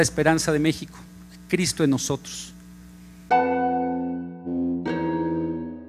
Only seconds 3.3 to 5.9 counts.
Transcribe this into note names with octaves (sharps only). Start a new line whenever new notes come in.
F2 B4 F#5 A5
F2
E2 D#4 C5 C#5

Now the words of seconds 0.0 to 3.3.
esperanza de México, Cristo en nosotros.